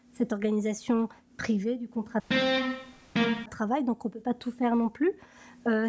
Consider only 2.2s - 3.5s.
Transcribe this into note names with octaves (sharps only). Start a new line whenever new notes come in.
C4
A#3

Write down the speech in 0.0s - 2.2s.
cette organisation privée du contrat